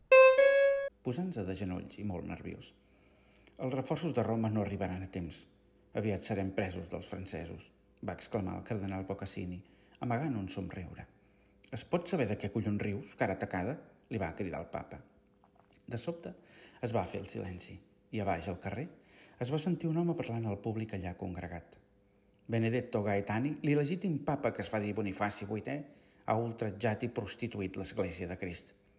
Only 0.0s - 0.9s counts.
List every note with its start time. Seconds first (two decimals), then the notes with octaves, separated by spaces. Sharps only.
0.12 C5
0.38 C#5